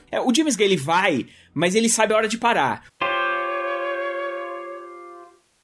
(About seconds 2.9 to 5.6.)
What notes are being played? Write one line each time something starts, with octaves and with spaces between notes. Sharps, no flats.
F4 G4 C5 C#5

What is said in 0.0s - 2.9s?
É, o James Gay, ele vai, mas ele sabe a hora de parar.